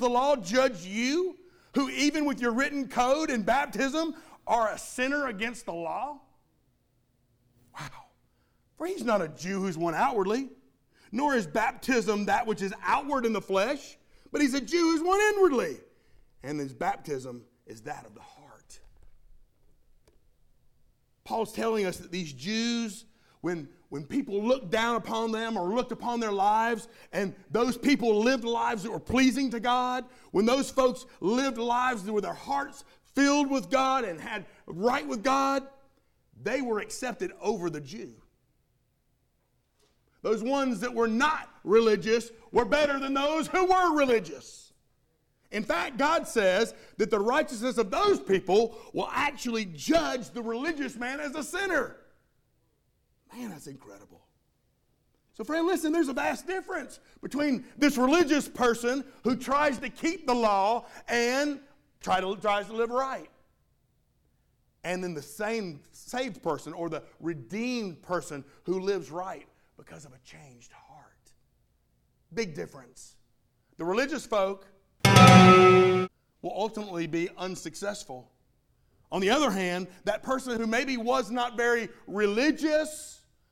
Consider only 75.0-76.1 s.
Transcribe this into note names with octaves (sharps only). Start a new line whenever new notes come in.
G3
F#3
F#3